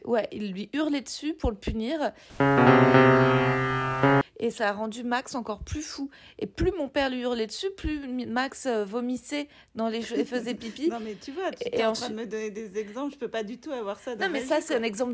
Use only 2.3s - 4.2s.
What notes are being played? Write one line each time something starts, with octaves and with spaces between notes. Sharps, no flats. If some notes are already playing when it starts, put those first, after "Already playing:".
C#3
B2
C3
C3
C#3